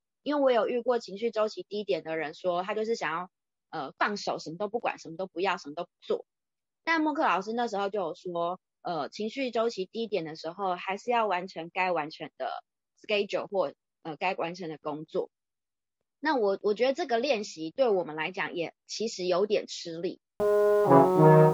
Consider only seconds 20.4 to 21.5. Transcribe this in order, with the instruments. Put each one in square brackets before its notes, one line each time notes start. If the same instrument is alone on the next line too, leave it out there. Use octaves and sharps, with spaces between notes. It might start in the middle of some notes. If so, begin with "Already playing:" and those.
Already playing: [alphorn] G#3
[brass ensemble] C#3 E3 [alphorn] F#3
[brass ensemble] D#3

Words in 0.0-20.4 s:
因为我有遇过情绪周期低点的人，说他就是想要呃放手，什么都不管，什么都不要，什么都不做。但默克老师那时候就有说，呃情绪周期低点的时候，还是要完成该完成的 schedule 或呃该完成的工作。那我我觉得这个练习对我们来讲也其实有点吃力。